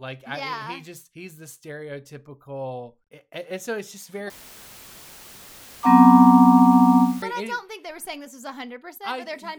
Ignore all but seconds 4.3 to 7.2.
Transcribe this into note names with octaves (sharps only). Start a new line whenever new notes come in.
F#3 B3 C4 F#5 A#5 D6